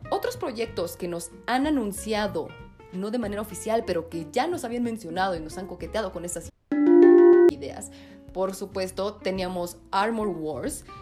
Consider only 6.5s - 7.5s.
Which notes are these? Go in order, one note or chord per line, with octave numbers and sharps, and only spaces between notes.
D4
F4
G4
F4
F4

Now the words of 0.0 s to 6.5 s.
otros proyectos que nos han anunciado, no de manera oficial, pero que ya nos habían mencionado y nos han coqueteado con esas